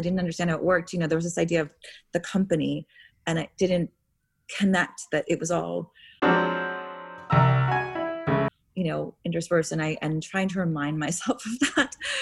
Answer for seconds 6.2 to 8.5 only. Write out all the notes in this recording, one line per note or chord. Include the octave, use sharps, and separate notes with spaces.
F3 F#3 G#3 C4 D4 F#4
C2 G5 A#5 E6
F#4 G#5
E4
C#2 C#3 A3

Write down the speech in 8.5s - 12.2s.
you know interspersed and i and trying to remind myself of that